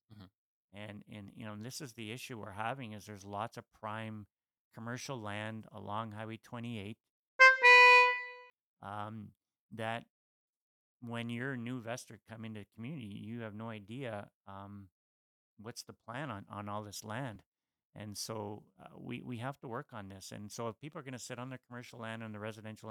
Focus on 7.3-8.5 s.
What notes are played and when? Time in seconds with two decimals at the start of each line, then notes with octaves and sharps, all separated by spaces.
7.40 C5
7.64 B4